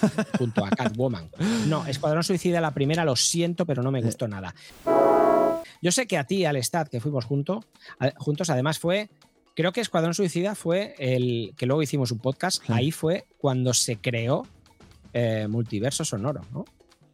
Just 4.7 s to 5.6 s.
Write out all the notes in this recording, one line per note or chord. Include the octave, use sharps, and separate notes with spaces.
B1 C#3 E4